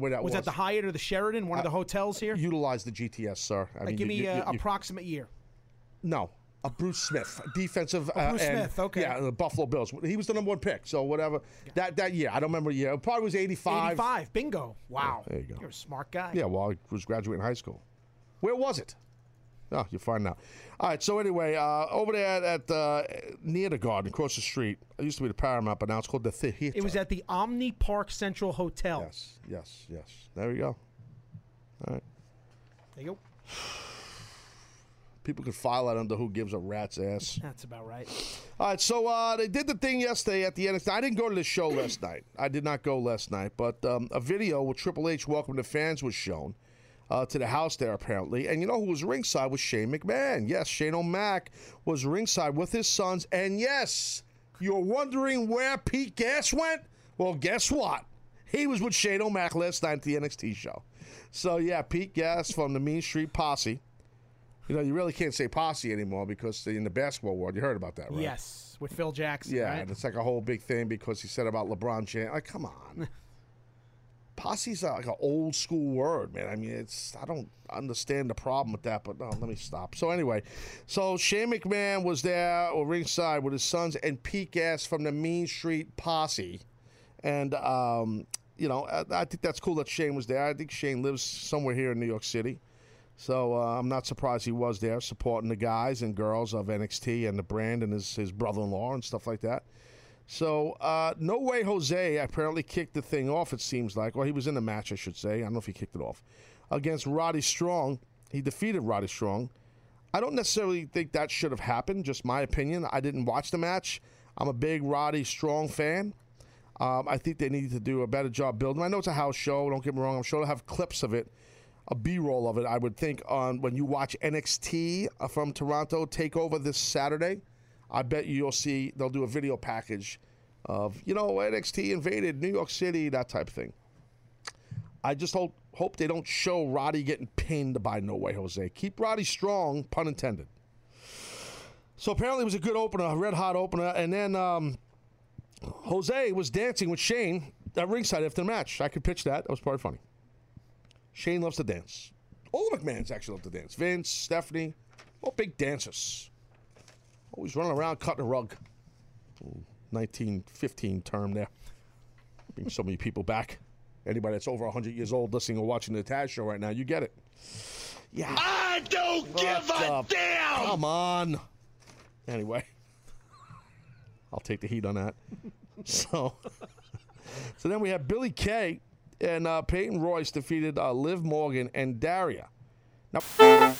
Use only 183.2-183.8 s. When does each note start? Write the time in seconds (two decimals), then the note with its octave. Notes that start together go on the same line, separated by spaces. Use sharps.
183.40 C3 A4
183.57 C3 A4